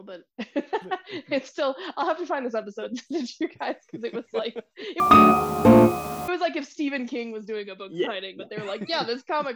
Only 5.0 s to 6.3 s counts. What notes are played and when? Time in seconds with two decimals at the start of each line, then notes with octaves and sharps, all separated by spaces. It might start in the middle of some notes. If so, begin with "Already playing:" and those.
Already playing: D6
5.11 F#3 A3 D4 D#6
5.65 A#2 A3 D4 A4 C5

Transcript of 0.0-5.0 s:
but it's still. I'll have to find this episode and to you guys because it was like it